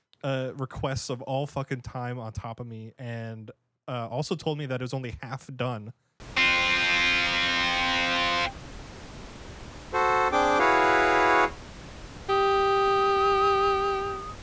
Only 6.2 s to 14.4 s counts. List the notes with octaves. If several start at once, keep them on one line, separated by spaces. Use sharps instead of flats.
C4 F4
F#4 A4 C5
C4 D4 G#4 G5 D6
E4 F#4 G#4 B4 C#5 F5
G4 D#6